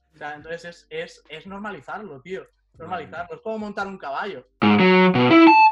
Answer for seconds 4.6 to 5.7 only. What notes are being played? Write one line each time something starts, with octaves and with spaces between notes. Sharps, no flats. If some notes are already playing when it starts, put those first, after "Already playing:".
G#2
F#3
B2
E4
A5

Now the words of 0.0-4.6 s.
O sea, entonces es, es, es normalizarlo, tío. Normalizarlo. Es como montar un caballo.